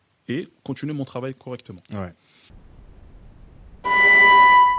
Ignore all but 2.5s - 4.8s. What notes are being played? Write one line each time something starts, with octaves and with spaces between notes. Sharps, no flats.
B5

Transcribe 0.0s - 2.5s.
et continuer mon travail correctement. Ouais.